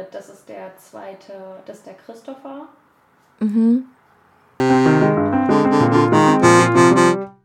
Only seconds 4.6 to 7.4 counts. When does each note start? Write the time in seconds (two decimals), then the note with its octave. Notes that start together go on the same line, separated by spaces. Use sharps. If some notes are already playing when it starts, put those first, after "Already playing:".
Already playing: C3
4.70 C4
4.86 D#3
5.01 G#3
5.17 G2
5.33 C4
5.49 D3 G#3
5.65 C4
5.70 D3
5.80 A#2
5.90 D3
5.95 F4
6.11 D#3 G#3
6.27 C4
6.42 A#2 F3
6.59 F4
6.75 C3 F3
6.91 F3 G3